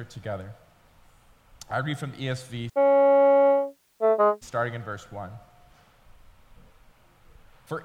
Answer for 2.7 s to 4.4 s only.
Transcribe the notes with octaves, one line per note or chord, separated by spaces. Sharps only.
C#4
A3
G#3